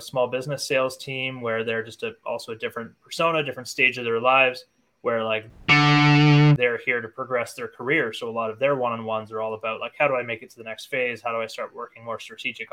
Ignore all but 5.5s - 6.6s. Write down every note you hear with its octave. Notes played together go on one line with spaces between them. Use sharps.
D3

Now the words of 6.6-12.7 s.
they're here to progress their career. So a lot of their one-on-ones are all about like, how do I make it to the next phase? How do I start working more strategic